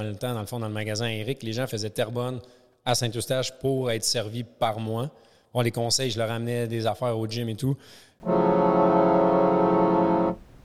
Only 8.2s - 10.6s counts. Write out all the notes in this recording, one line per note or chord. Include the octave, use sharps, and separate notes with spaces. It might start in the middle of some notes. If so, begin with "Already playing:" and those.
A2 C#3 F3 F#3 A3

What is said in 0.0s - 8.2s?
le temps, dans le fond, dans le magasin Eric, les gens faisaient Terrebonne à Saint-Eustache pour être servis par moi. On les conseils, je leur amenais des affaires au gym et tout.